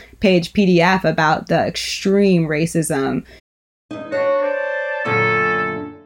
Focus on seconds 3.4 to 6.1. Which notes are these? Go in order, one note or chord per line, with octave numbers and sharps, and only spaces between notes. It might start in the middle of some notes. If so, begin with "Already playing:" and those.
E2 D#4
D4 F#4 C#5
C5 D5 A5
F#2 A#2 D3 B3 C#4 A4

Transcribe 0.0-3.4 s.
page PDF about the extreme racism